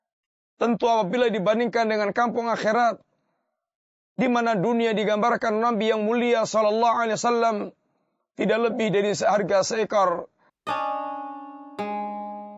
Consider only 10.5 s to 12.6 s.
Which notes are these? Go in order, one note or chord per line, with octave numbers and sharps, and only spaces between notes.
C#4 D4 D#5
G#3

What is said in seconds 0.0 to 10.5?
Tentu apabila dibandingkan dengan kampung akhirat, di mana dunia digambarkan Nabi yang mulia Sallallahu Alaihi Wasallam tidak lebih dari harga seekor,